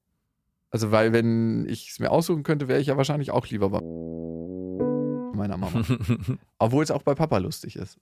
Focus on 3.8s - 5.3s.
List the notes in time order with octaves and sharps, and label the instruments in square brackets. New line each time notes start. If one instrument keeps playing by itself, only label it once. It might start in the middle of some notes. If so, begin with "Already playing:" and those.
Already playing: [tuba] E2
F#2
[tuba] D3 [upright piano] B3